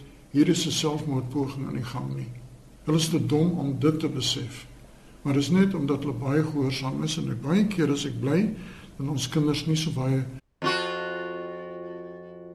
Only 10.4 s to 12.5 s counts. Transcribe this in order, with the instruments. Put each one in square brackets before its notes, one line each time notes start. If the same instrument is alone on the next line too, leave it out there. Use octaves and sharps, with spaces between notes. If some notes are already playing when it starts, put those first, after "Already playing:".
[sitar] F2 F4 F#4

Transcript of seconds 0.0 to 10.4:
hier is 'n selfmoordpoging aan die gang nie. Hulle is te dom om dit te besef. Maar dit is net omdat hulle baie gehoorsaam is en ek baie keer as ek bly dat ons kinders nie so baie